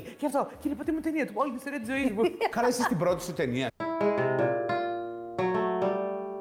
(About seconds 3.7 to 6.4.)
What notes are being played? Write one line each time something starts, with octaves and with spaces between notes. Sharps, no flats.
E4
G#3
C3
A#2
F4
F#3
A3
G3